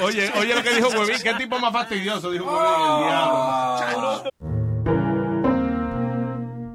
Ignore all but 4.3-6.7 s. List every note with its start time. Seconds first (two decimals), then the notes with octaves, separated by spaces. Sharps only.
4.41 D#2 A2
4.86 C#3 E3 G3 C#4 D4 A#4
5.44 D#2 A#3 C4
5.91 E1